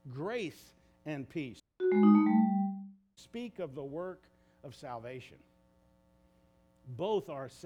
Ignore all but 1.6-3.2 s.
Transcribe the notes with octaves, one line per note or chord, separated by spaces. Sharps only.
F#4
G#3
D#4
A3
G3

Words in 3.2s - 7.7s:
Speak of the work of salvation. Both are